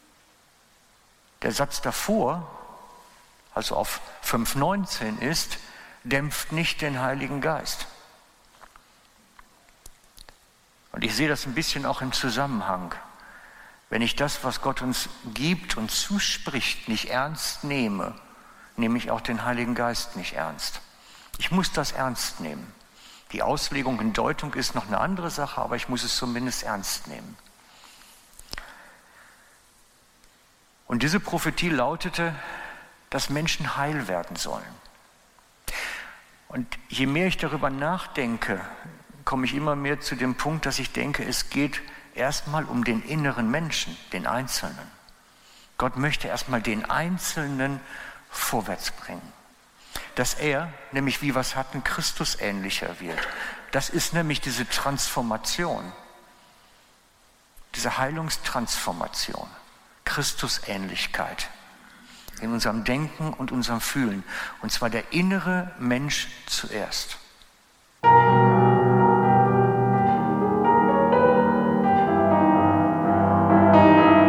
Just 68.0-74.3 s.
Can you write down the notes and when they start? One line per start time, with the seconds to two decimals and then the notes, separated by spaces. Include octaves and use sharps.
68.03 B1 A#4
68.27 B2 G3
68.51 B1
68.75 B2 G3
68.99 B1 A#4
69.22 B2 G3 G4
69.46 B1 G4
69.70 B2 G3
69.93 D#2 G4
70.17 D#3 G3
70.41 D#2 G#4
70.64 D#3 G3 A#4
70.88 D#2 C#5
71.12 D#3 G3 B4
71.36 D#2 A#4
71.59 D#3 G3
71.84 G1 G4
72.07 G2 E3 G3 E4
72.31 G1 D#4
72.55 G2 E3 G3
72.78 G1
73.02 G2 E3 G3
73.26 G1
73.49 G2 E3 G3 E4
73.73 G#1 D#4
73.97 G2 E3 E4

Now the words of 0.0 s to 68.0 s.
Der Satz davor, also auf 5,19 ist, dämpft nicht den Heiligen Geist. Und ich sehe das ein bisschen auch im Zusammenhang. Wenn ich das, was Gott uns gibt und zuspricht, nicht ernst nehme, nehme ich auch den Heiligen Geist nicht ernst. Ich muss das ernst nehmen. Die Auslegung und Deutung ist noch eine andere Sache, aber ich muss es zumindest ernst nehmen. Und diese Prophetie lautete, dass Menschen heil werden sollen. Und je mehr ich darüber nachdenke, komme ich immer mehr zu dem Punkt, dass ich denke, es geht erstmal um den inneren Menschen, den Einzelnen. Gott möchte erstmal den Einzelnen vorwärts bringen dass er, nämlich wie wir es hatten, Christus ähnlicher wird. Das ist nämlich diese Transformation, diese Heilungstransformation, Christusähnlichkeit in unserem Denken und unserem Fühlen. Und zwar der innere Mensch zuerst.